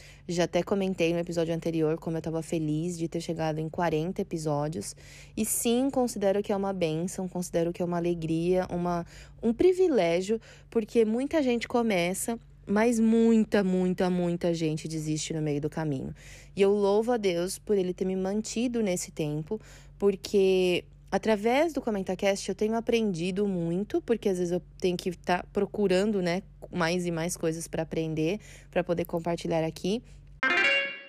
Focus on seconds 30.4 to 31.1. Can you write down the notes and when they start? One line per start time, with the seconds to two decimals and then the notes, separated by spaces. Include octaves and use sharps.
30.43 C4
30.50 F4
30.57 G4
30.64 C#5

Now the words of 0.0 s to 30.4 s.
Já até comentei no episódio anterior como eu estava feliz de ter chegado em 40 episódios. E sim, considero que é uma benção, considero que é uma alegria, uma, um privilégio, porque muita gente começa mas muita, muita, muita gente desiste no meio do caminho. E eu louvo a Deus por ele ter me mantido nesse tempo, porque Através do ComentaCast eu tenho aprendido muito, porque às vezes eu tenho que estar tá procurando, né, mais e mais coisas para aprender, para poder compartilhar aqui.